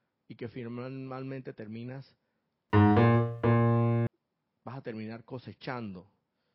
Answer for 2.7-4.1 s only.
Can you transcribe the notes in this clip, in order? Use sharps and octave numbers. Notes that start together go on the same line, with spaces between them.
G#2
A#2
A#2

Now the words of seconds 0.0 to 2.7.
y que finalmente terminas,